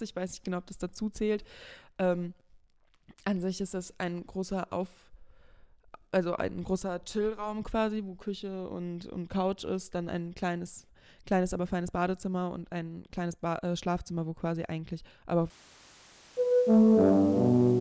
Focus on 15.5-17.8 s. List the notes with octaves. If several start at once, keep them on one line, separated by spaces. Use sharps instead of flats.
B4
A3
G2
B2